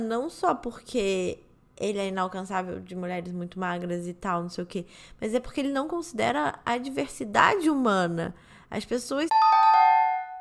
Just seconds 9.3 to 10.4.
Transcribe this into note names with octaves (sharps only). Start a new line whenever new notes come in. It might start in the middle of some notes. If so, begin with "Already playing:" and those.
A5
D#6
G5
A5
F#5